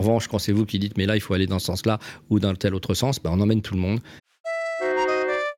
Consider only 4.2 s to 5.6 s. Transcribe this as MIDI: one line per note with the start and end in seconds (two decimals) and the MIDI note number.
4.45 4.92 76
4.80 5.38 63
4.80 5.38 66
4.80 5.38 72
4.96 5.04 82
5.07 5.25 75
5.27 5.48 74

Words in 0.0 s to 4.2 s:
revanche, quand c'est vous qui dites, mais là, il faut aller dans ce sens-là ou dans tel autre sens, ben, on emmène tout le monde.